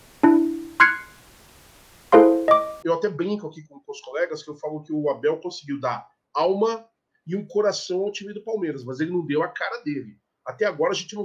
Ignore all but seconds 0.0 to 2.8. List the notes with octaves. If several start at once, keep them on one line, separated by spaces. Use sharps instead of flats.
D4 E4
C6 F6 F#6 G#6 C7 C#7
E4 G#4 A4 C5 F5 C6
D#5 D6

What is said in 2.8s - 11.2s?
Eu até brinco aqui com, com os colegas que eu falo que o Abel conseguiu dar alma e um coração ao time do Palmeiras, mas ele não deu a cara dele. Até agora a gente não